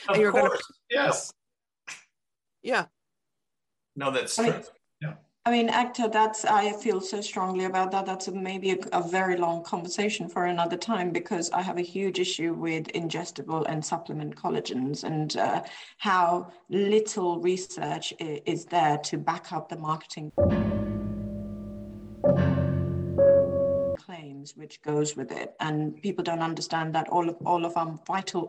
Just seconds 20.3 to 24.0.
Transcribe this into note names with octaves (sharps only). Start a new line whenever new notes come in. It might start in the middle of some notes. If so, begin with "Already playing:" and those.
A1 G#2 F3 D5
F#1 F2 F3 D5
C#5